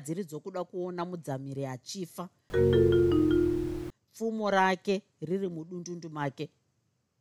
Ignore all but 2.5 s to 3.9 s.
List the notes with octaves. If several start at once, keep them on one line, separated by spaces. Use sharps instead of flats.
F2 C3 F#3 A#3 F#4 A#4
F4 A4
F4
D#4
F4